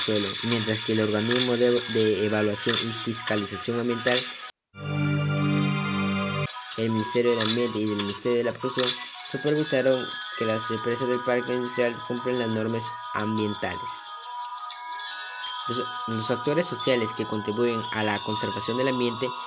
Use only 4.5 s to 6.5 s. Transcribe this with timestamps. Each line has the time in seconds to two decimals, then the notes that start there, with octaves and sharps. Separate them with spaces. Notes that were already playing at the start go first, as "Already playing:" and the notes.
4.72 G2 D3 G3 D6 F6
5.33 C6 D#6
5.94 D6 F6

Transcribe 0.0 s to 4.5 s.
suelo, mientras que el organismo de, evaluación y fiscalización ambiental,